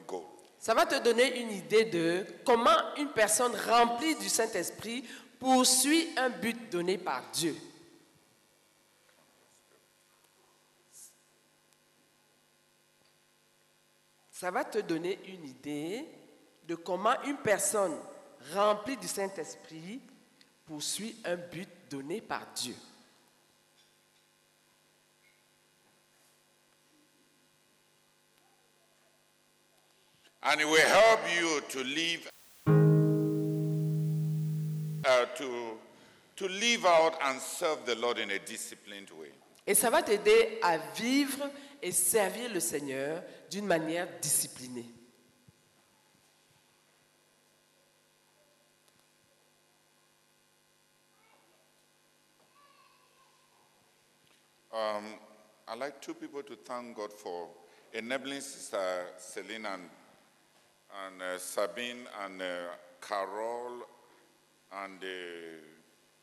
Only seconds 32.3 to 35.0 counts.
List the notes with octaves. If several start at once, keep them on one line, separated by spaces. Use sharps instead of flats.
D#3 G#3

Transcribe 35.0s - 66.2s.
uh, to, to live out and serve the Lord in a disciplined way. Et ça va t'aider à vivre et servir le Seigneur d'une manière disciplinée. Um, I'd like two people to thank God for enabling Sister Celine and, and uh, Sabine and uh, Carol and the,